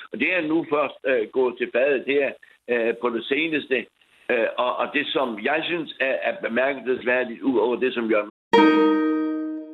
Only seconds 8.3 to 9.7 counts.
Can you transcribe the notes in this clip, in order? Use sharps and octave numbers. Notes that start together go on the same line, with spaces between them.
D#4 A#4